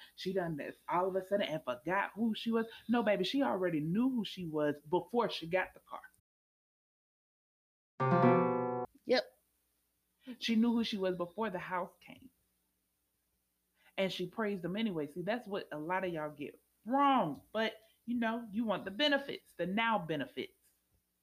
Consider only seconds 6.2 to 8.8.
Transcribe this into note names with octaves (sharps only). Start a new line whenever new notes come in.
C3
F3
B2